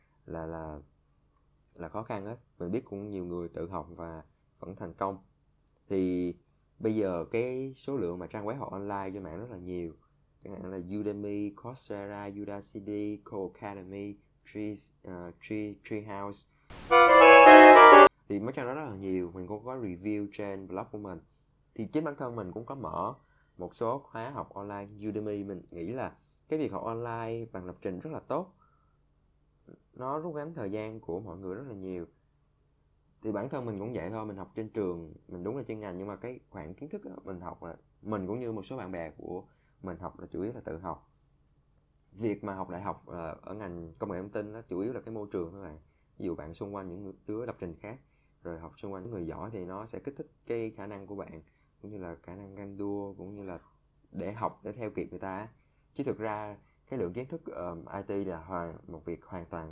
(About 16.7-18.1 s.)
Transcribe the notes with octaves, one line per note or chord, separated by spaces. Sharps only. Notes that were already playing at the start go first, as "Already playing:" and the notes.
F4 B4 F#5 D6
E4 C5 D5
E4 B4 C#5 G#5 C#6 E6
D#4 F#4 C5 D#5 E5 G#5
A#4 B5 D6
D4 G4 G#4 C#5